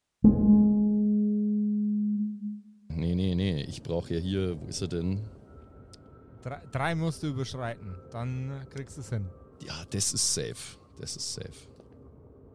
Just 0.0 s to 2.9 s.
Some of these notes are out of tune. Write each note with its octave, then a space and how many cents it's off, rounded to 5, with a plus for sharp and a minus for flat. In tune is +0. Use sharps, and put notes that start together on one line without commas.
G#3 +10